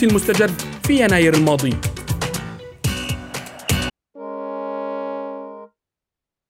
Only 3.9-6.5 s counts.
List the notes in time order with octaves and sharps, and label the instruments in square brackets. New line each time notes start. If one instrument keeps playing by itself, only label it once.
[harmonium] G#3 A#4 [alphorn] C#4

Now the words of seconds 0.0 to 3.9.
المستجد في يناير الماضي.